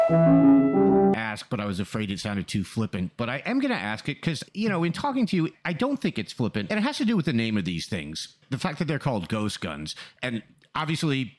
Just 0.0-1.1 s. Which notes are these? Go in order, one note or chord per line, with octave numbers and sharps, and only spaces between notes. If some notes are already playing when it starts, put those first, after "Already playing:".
Already playing: E5
E3
C#4
C#3
C#3
G3
G3